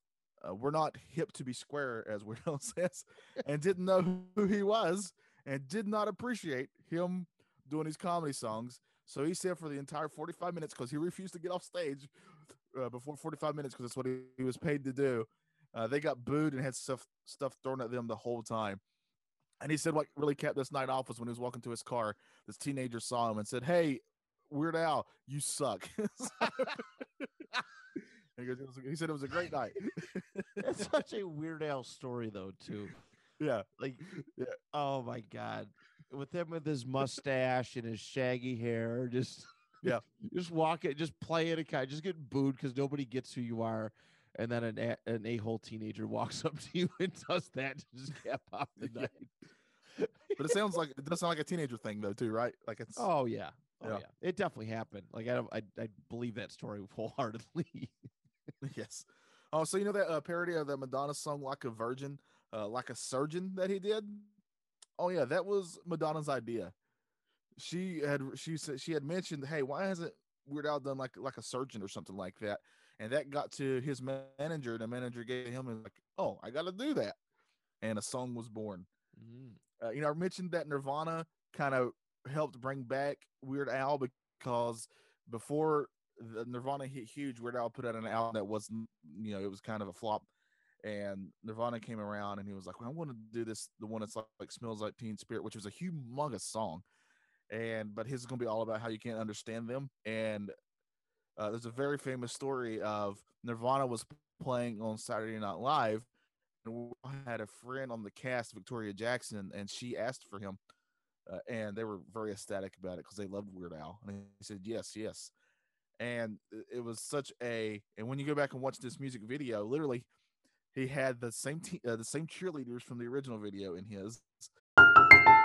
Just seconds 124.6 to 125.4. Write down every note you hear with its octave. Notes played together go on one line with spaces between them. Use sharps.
F6
E6
C7
A5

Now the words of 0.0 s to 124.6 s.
uh, were not hip to be square, as Weird Al says, and didn't know who he was and did not appreciate him doing his comedy songs. So he said for the entire 45 minutes, because he refused to get off stage uh, before 45 minutes, because that's what he, he was paid to do. Uh, they got booed and had stuff stuff thrown at them the whole time. And he said what really kept this night off was when he was walking to his car, this teenager saw him and said, Hey, Weird Al, you suck. he, goes, "It was he said it was a great night. That's such a weird Al story though, too. yeah. Like Yeah. oh my god. With him with his mustache and his shaggy hair, just Yeah. just walking, just playing a guy, just getting booed because nobody gets who you are. And then an a, an a hole teenager walks up to you and does that to just cap off the Yeah. night. But it sounds like it does sound like a teenager thing though, too, right? Like it's Oh yeah. Oh Yeah. yeah. It definitely happened. Like I don't I, I believe that story wholeheartedly. yes. Oh, so you know that uh, parody of the Madonna song "Like a Virgin," uh, like a surgeon that he did. Oh yeah, that was Madonna's idea. She had she said she had mentioned, hey, why hasn't Weird Al done like like a surgeon or something like that? And that got to his manager. And the manager gave him and like, oh, I got to do that, and a song was born. Mm. Uh, you know, I mentioned that Nirvana kind of helped bring back Weird Al because before the Nirvana hit huge. Weird Al put out an album that wasn't, you know, it was kind of a flop. And Nirvana came around and he was like, well, I want to do this, the one that's like, like Smells Like Teen Spirit, which was a humongous song. And but his is gonna be all about how you can't understand them. And uh, there's a very famous story of Nirvana was playing on Saturday Night Live, and had a friend on the cast, Victoria Jackson, and she asked for him, uh, and they were very ecstatic about it because they loved Weird Al, and he said yes, yes, and it- was such a. And when you go back and watch this music video, literally, he had the same te- uh, the same cheerleaders from the original video in his,